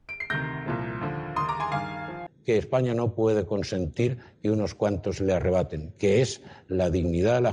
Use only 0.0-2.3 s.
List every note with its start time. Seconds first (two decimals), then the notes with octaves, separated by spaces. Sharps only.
0.09 D7
0.20 C7
0.30 D2 C3 D#3 G6 A#6
0.66 C2 A#2 F3
1.01 D#2 D3 F3
1.36 D#2 C6 D#6
1.40 D#3
1.49 A#5 D6
1.60 G#5 C6
1.72 G2 D#3 F5 G#5
2.08 F3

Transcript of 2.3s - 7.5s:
que España no puede consentir que unos cuantos le arrebaten, que es la dignidad, la